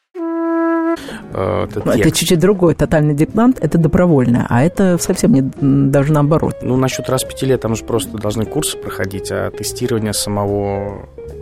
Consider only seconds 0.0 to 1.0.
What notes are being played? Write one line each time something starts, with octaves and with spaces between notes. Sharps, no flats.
F#4
E4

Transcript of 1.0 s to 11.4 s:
э, этот текст. Это чуть-чуть другой. Тотальный диктант– это добровольно, а это совсем не даже наоборот. Ну, насчет раз в пяти лет там же просто должны курсы проходить, а тестирование самого...